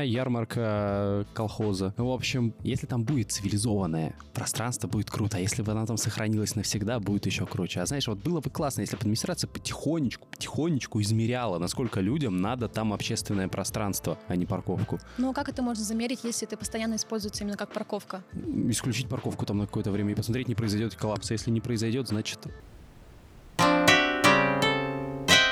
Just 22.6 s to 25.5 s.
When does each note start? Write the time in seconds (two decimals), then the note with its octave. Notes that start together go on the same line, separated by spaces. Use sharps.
23.59 F3 C4 D4
23.88 F#4 G4 E5
24.24 C#3 G3 C4 G4
24.62 A4
25.28 C5 D#5 E5 F#5 G5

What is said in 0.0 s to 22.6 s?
ярмарка колхоза. В общем, если там будет цивилизованное пространство, будет круто. А если бы она там сохранилась навсегда, будет еще круче. А знаешь, вот было бы классно, если бы администрация потихонечку, потихонечку измеряла, насколько людям надо там общественное пространство, а не парковку. Но как это можно замерить, если это постоянно используется именно как парковка? исключить парковку там на какое-то время и посмотреть, не произойдет коллапса. Если не произойдет, значит